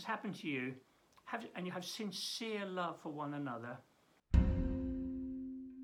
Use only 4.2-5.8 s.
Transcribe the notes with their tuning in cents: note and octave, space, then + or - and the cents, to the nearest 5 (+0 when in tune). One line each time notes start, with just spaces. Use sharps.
C4 +0 F4 +15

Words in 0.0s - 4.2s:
happened to you, have, and you have sincere love for one another,